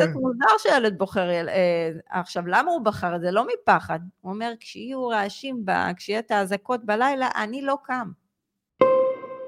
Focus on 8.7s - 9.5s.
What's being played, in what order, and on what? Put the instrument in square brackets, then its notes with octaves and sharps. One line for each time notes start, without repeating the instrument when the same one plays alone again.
[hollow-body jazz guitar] C5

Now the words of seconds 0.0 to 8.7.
קצת מוזר שהילד בוחר, אה, עכשיו, למה הוא בחר את זה? לא מפחד. הוא אומר, כשיהיו רעשים, ב- כשיהיה את האזעקות בלילה, אני לא קם.